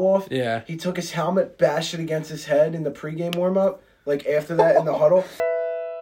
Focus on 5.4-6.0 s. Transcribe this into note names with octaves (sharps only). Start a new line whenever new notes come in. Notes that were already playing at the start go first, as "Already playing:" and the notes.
Already playing: B4 E5